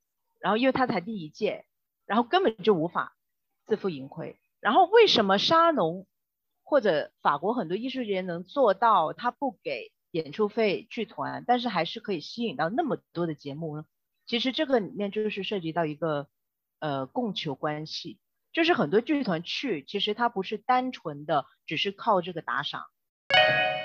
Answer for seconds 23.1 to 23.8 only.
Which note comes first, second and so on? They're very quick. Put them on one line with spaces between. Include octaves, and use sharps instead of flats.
C#5 F#5 D#5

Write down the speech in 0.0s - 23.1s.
然后因为他才第一届，然后根本就无法自负盈亏。然后为什么沙龙或者法国很多艺术节能做到他不给演出费剧团，但是还是可以吸引到那么多的节目呢？其实这个里面就是涉及到一个呃供求关系，就是很多剧团去，其实他不是单纯的只是靠这个打赏，